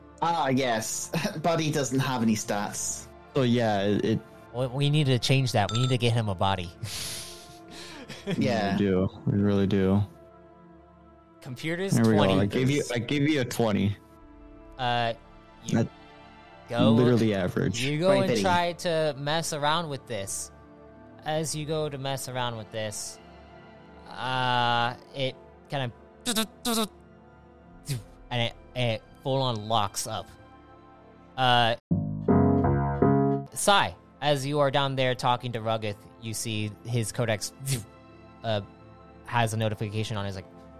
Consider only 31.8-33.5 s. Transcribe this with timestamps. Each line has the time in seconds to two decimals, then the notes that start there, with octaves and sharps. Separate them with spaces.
31.91 G#1
32.28 F#2 C#3 G#3 B3
32.64 C#2
33.02 C#3 G#3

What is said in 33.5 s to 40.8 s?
Sai, as you are down there talking to Ruggith, you see his codex uh has a notification on. it. It's like,